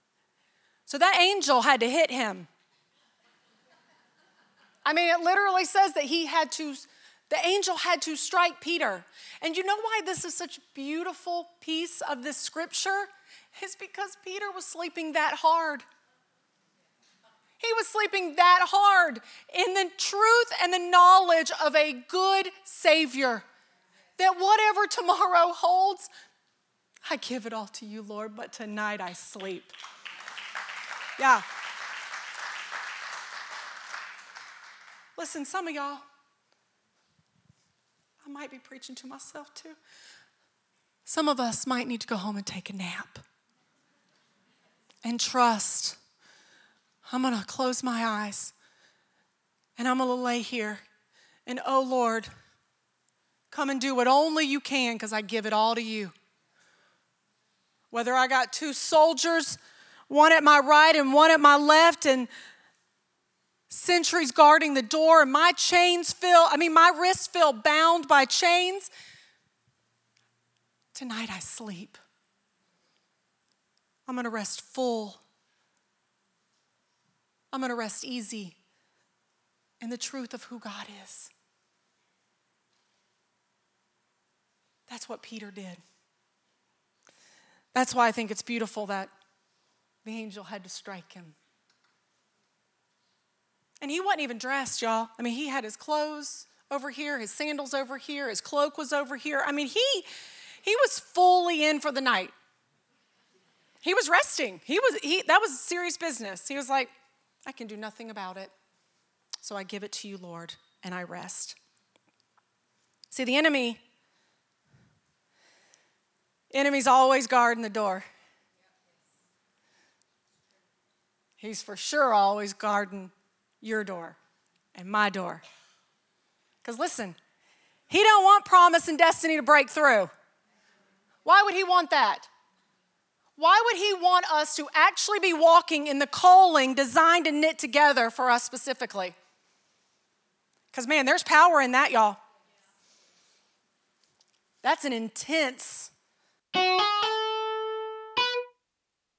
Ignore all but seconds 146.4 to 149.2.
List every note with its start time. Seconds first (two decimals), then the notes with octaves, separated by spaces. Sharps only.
146.55 F#4
146.78 G#4
147.02 A4
148.18 B4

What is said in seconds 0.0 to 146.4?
So that angel had to hit him. I mean, it literally says that he had to, the angel had to strike Peter. And you know why this is such a beautiful piece of this scripture? Is because Peter was sleeping that hard. He was sleeping that hard in the truth and the knowledge of a good Savior. That whatever tomorrow holds, I give it all to you, Lord, but tonight I sleep. Yeah. Listen, some of y'all, I might be preaching to myself too. Some of us might need to go home and take a nap and trust I'm going to close my eyes and I'm going to lay here. And oh Lord, come and do what only you can because I give it all to you. Whether I got two soldiers, one at my right and one at my left, and sentries guarding the door, and my chains feel, I mean, my wrists feel bound by chains. Tonight I sleep. I'm going to rest full I'm going to rest easy in the truth of who God is. That's what Peter did. That's why I think it's beautiful that the angel had to strike him. And he wasn't even dressed, y'all. I mean, he had his clothes over here, his sandals over here, his cloak was over here. I mean, he he was fully in for the night. He was resting. He was he that was serious business. He was like, I can do nothing about it. So I give it to you, Lord, and I rest. See, the enemy enemy's always guarding the door. He's for sure always guarding your door and my door. Because listen, he don't want promise and destiny to break through. Why would he want that? Why would he want us to actually be walking in the calling designed and knit together for us specifically? Because, man, there's power in that, y'all. That's an intense